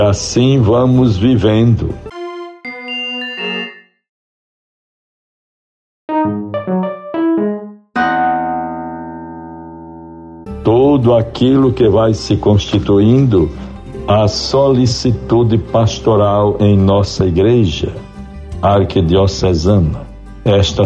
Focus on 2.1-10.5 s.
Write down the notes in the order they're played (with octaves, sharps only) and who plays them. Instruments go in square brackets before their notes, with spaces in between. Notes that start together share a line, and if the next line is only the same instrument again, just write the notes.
[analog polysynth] F4 C6
[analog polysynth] B3 [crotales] C7
[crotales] F7
A6
[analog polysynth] F#3 A#3 G#4 [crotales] A#6 E7 F7
[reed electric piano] D#4
G#2
D5
F#3
D5
E4
G#3
[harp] E2 C4 D#5 F#5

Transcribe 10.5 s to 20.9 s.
todo aquilo que vai se constituindo a solicitude pastoral em nossa igreja. arquidiocesana. Esta